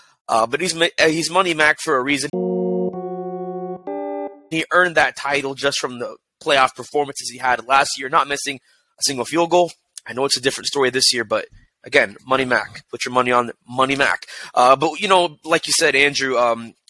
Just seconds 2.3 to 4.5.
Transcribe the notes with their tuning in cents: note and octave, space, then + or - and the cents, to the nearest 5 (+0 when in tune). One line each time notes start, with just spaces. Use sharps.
F#3 -25 A#3 +0
F3 +35 F#4 +0
D4 -15 G4 +30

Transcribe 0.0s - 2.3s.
Uh, but he's uh, he's Money Mac for a reason.